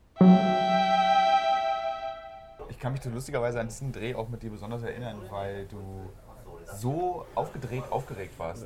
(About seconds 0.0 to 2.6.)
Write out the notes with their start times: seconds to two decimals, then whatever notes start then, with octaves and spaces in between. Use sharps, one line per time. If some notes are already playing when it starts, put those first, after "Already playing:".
0.21 F#3 E5 G5